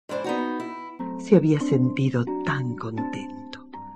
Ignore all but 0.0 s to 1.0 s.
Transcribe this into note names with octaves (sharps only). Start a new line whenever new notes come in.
G#2 E3 D4 C5
B3 D#4 F#4
E4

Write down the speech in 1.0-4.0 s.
se había sentido tan contento.